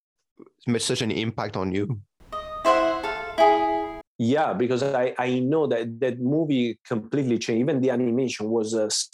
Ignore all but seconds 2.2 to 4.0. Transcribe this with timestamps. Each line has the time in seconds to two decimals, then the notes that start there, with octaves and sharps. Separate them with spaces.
2.32 D#5
2.65 E4 C5 E5 F#5
3.03 A4 F5
3.38 E4 G#4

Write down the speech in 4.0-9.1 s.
yeah because i i know that that movie completely changed even the animation was a